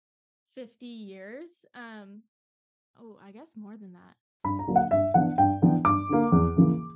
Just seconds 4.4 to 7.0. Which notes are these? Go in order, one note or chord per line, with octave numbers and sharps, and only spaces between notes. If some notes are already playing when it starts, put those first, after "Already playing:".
G2 B5
A#5
D3 F#3 A#3 D4
F#5
G2 E5
E3 B3 D4 F#5
G2 G5
E3 B3 D4
G2 D6
D3 A#3
E2
C#3 E3 A#3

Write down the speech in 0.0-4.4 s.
50 years. Um, oh, I guess more than that.